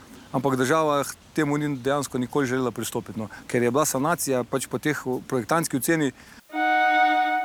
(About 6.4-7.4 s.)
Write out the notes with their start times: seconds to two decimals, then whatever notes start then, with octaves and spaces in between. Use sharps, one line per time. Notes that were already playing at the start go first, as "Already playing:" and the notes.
6.52 D#4 F#5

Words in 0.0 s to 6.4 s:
ampak država temu ni dejansko nikoli želela pristopiti. No. Ker je bila sanacija pač po teh projektantski oceni